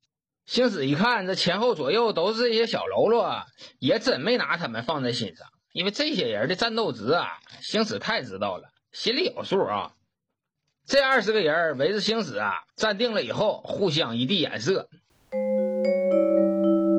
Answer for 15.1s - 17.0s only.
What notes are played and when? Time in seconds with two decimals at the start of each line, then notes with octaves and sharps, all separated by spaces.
15.32 G#3 C5
15.58 F#4
15.85 G3 C#5
16.11 E4 D5
16.37 G3
16.64 E4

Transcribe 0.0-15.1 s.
星矢一看，这前后左右都是这些小喽啰，也真没拿他们放在心上，因为这些人的战斗值啊，星矢太知道了，心里有数啊。”这二十个人围着星矢啊站定了以后，互相一递眼色，